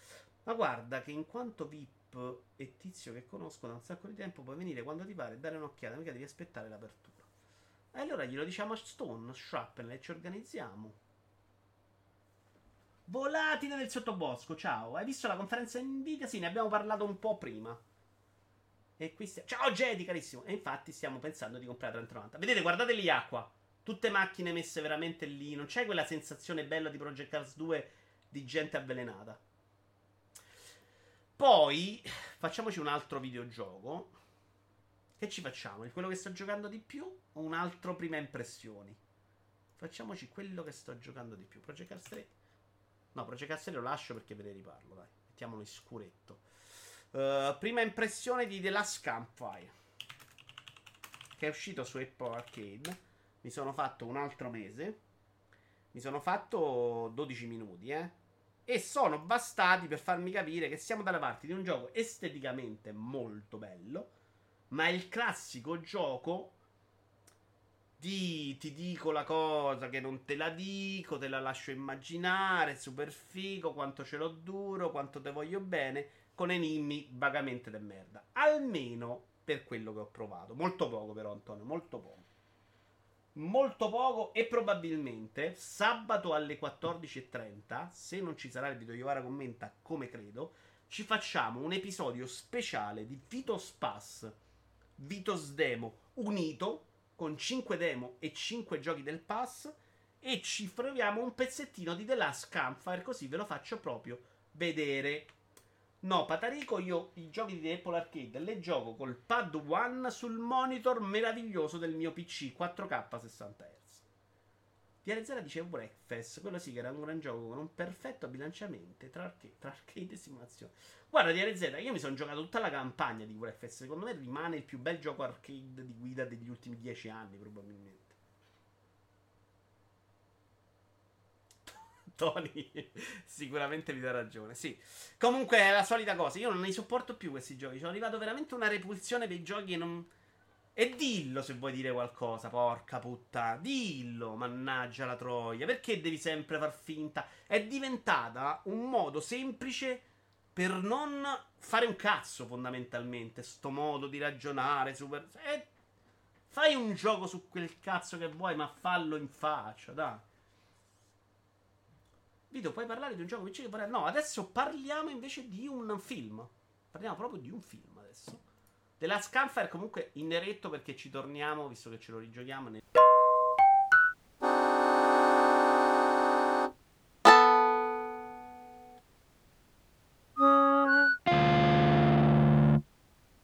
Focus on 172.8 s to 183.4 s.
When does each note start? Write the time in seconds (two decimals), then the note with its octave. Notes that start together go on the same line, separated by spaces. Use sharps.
172.95 B4 D#5 C6
173.59 G5
173.92 E6 F#6
174.42 C4 D4 D#4 F#4 G#4
177.25 B3 A4 A5
180.38 C#4 D#6
180.87 F#6
181.27 D2 F4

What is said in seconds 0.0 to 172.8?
Ma guarda che in quanto VIP e tizio che conosco da un sacco di tempo puoi venire quando ti pare e dare un'occhiata, mica devi aspettare l'apertura. E allora glielo diciamo a Stone, Shrapnel e ci organizziamo. Volatile del sottobosco, ciao. Hai visto la conferenza Nvidia? Sì, ne abbiamo parlato un po' prima. E qui stiamo... Ciao Jedi, carissimo. E infatti stiamo pensando di comprare 3090. Vedete, guardate lì acqua. Tutte macchine messe veramente lì. Non c'è quella sensazione bella di Project Cars 2 di gente avvelenata. Poi facciamoci un altro videogioco. Che ci facciamo? Quello che sto giocando di più o un altro prima impressioni? Facciamoci quello che sto giocando di più. Project Cars 3. No, Cars 3 lo lascio perché ve ne riparlo, dai. Mettiamolo in scuretto. Uh, prima impressione di The Last Campfire. Che è uscito su Apple Arcade. Mi sono fatto un altro mese. Mi sono fatto 12 minuti, eh. E sono bastati per farmi capire che siamo dalla parte di un gioco esteticamente molto bello. Ma è il classico gioco di ti dico la cosa che non te la dico, te la lascio immaginare, super figo, quanto ce l'ho duro, quanto te voglio bene, con enigmi vagamente de merda. Almeno per quello che ho provato. Molto poco però Antonio, molto poco molto poco e probabilmente sabato alle 14.30, se non ci sarà il video Iovara commenta come credo, ci facciamo un episodio speciale di Vitos Pass, Vitos Demo unito con 5 demo e 5 giochi del pass e ci proviamo un pezzettino di The Last Campfire così ve lo faccio proprio vedere No, Patarico, io i giochi di Apple Arcade le gioco col pad One sul monitor meraviglioso del mio PC 4K 60 Hz. DRZ dice Breakfast, quello sì che era un gran gioco con un perfetto bilanciamento tra arcade, tra arcade e simulazione. Guarda DRZ, io mi sono giocato tutta la campagna di Breakfast, secondo me rimane il più bel gioco arcade di guida degli ultimi 10 anni probabilmente. Tony sicuramente vi dà ragione. Sì. Comunque è la solita cosa. Io non ne sopporto più questi giochi. Sono arrivato veramente una repulsione dei giochi e non. E dillo se vuoi dire qualcosa, porca puttana. Dillo, mannaggia la troia. Perché devi sempre far finta? È diventata un modo semplice per non fare un cazzo, fondamentalmente. Sto modo di ragionare. Super. Eh, fai un gioco su quel cazzo che vuoi, ma fallo in faccia, dai. Vito, puoi parlare di un gioco PC che vorrei... No, adesso parliamo invece di un film. Parliamo proprio di un film adesso. The Last Campfire comunque in eretto perché ci torniamo, visto che ce lo rigiochiamo ne